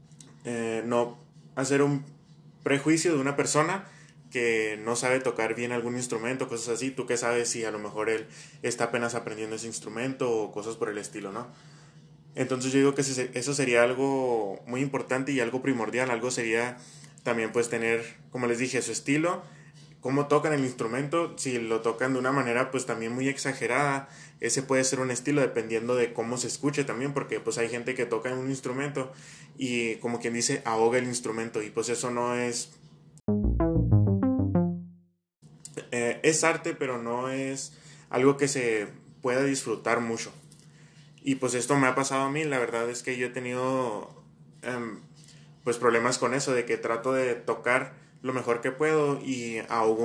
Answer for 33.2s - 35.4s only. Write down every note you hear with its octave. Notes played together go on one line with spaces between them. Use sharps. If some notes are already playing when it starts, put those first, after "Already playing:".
G#2
A#1
E3
A#1
G#2
G2
C4
G2
F3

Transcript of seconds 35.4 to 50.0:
eh, es arte, pero no es algo que se pueda disfrutar mucho. Y pues esto me ha pasado a mí, la verdad es que yo he tenido em, pues problemas con eso, de que trato de tocar lo mejor que puedo y ahogo